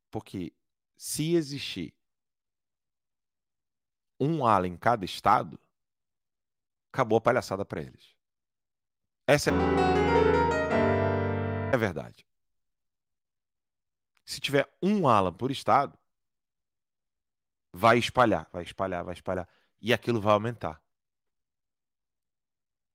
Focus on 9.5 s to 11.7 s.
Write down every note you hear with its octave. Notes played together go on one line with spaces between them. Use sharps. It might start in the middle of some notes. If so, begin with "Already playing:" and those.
Already playing: E2 C#3 F#3 A3
G4
F#4
G#4
A#4
A4
B4
A#4
D#5
G2 D3 G3 A#3 E5